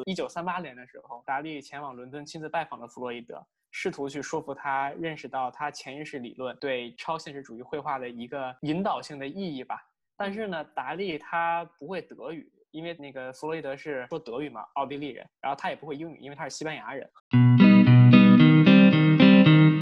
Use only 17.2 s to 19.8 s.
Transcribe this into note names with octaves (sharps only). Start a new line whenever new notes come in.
B2
G3 B3 D#4
B2
G3 B3 D#4
D#3
G3 C4
D#3
G3 C4
D#3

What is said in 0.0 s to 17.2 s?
一九三八年的时候，达利前往伦敦亲自拜访了弗洛伊德，试图去说服他认识到他潜意识理论对超现实主义绘画的一个引导性的意义吧。但是呢，达利他不会德语，因为那个弗洛伊德是说德语嘛，奥地利人，然后他也不会英语，因为他是西班牙人。